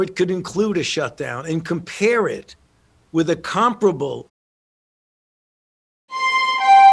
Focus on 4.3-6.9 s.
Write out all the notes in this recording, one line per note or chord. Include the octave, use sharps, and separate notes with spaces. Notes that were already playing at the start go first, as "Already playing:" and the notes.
C6
G5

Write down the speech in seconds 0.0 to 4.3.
it could include a shutdown, and compare it with a comparable